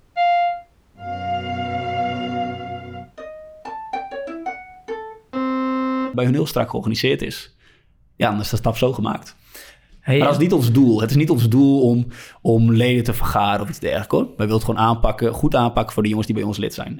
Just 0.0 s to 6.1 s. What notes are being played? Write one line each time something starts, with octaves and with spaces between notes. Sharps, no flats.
F5
F#2 B2 F5
D#5
A5
G5
C#5
E4
F#5
A4
C4